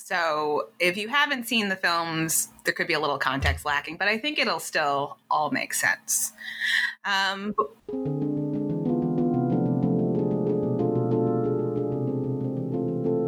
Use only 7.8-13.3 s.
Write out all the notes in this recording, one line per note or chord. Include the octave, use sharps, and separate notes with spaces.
C4 G#4
D3
G#3 D4
D3
G#3 D4
E3
B3 F4
E3
B3 F4
C3
F3 A3 D4
C3
F3 A3 D4
G#3
D4 G#4
G#3
D4 G#4
B2
G#3 D4 F4 A4
B2
G#3 D4 F4 A4
G#3
D4 G#4
G#3
D4 G#4
C3
G#3 C4
C3
G#3 C4
E3
A3 C4 F4 A4
E3
A3 C4 F4 A4